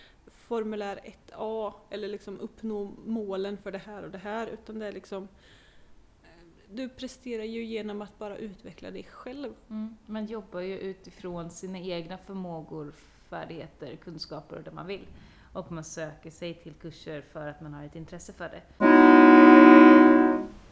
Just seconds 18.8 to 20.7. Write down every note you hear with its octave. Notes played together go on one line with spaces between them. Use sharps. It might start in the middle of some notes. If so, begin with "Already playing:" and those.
F#3 G#3 B3 D#4 E4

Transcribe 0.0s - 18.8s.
formulär 1A eller liksom uppnå målen för det här och det här. Utan det är liksom... eh, Du presterar ju genom att bara utveckla dig själv. Mm. Man jobbar ju utifrån sina egna förmågor, färdigheter, kunskaper och det man vill. Och man söker sig till kurser för att man har ett intresse för det.